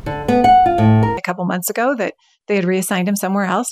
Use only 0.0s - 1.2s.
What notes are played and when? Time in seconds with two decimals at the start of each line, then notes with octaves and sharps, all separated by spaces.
0.06 D3
0.28 B3
0.44 F#5
0.66 F4
0.78 A2
1.03 A#4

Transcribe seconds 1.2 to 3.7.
a couple months ago that they had reassigned him somewhere else.